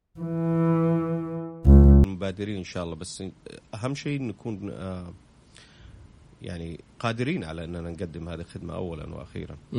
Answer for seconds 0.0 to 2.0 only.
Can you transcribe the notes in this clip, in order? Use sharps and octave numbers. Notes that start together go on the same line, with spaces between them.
E3
C#2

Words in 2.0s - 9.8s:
مبادرين إن شاء الله بس أهم شيء نكون آه يعني قادرين على أننا نقدم هذه الخدمة اولا وأخيرا.